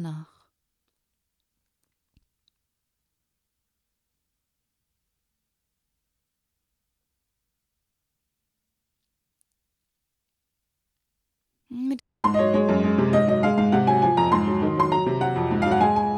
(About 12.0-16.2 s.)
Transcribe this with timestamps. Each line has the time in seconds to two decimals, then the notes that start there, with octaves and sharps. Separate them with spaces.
12.24 G#2 C6
12.34 D#5
12.39 F#3 C#5
12.53 G#3 C#5
12.69 F#2
12.83 G#3
12.98 C3
13.13 G#2 D#5
13.28 F#3 D#5
13.43 G#3 F5
13.58 G#2 F5
13.72 C3 F#5
13.87 F#3 G#5
14.02 F3 G#5
14.17 F2 A#5
14.32 G#2 C6
14.47 F#3
14.62 D#3
14.77 F#3 C6
14.92 F#3 A#5
15.06 C3
15.21 F#3 F#5
15.36 F2
15.51 G#2
15.62 F#3 F5
15.71 F#5
15.81 G#3 G#5
15.96 G#5